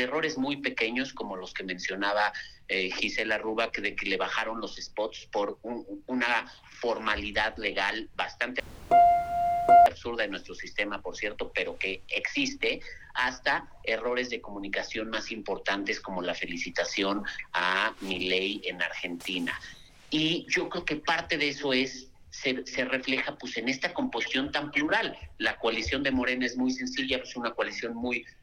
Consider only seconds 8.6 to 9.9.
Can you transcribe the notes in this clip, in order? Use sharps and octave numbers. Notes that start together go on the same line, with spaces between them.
F5
F5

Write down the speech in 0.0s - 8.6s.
errores muy pequeños como los que mencionaba eh, Gisela Ruba, que de que le bajaron los spots por una formalidad legal bastante